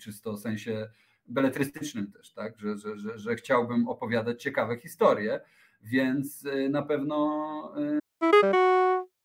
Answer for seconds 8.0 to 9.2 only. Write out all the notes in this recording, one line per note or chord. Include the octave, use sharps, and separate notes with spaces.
E4
G#4
G3
F#4